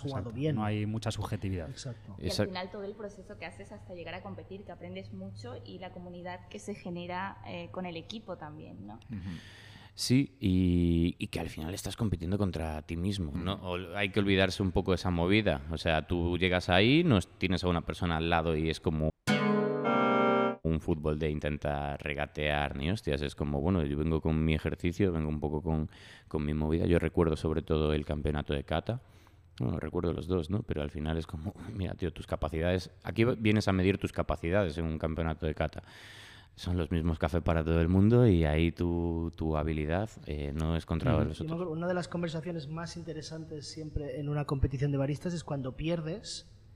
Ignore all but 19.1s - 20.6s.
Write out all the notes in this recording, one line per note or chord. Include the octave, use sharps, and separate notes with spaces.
D3 G#3 B3
C3 G3 A#3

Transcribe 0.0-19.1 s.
jugado bien. No hay mucha subjetividad. Exacto. Y al final todo el proceso que haces hasta llegar a competir, que aprendes mucho y la comunidad que se genera eh, con el equipo también, ¿no? Sí, y, que al final estás compitiendo contra ti mismo, ¿no? Hay que olvidarse un poco de esa movida. O sea, tú llegas ahí, no tienes a una persona al lado y es como